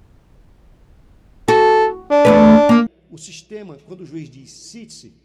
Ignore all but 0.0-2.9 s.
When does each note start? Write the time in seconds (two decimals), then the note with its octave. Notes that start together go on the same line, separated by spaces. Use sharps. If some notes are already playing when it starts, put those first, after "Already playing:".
1.48 F#4 A4
2.11 D4
2.25 E2 A3 B4
2.69 A#3